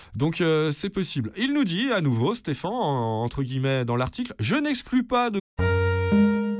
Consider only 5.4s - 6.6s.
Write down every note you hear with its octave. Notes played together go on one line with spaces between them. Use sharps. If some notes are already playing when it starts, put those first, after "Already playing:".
F#2 A#4
G#3